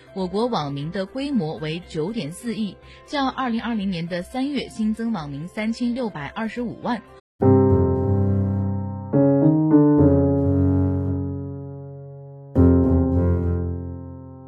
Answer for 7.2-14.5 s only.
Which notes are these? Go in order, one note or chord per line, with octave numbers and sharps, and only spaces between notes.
G2 C3 C4
F2
G2
C#3 C#4
D#3 D#4
D3 D4
F2 C#3 C#4
F#2
F2 C3 C4
E2
F2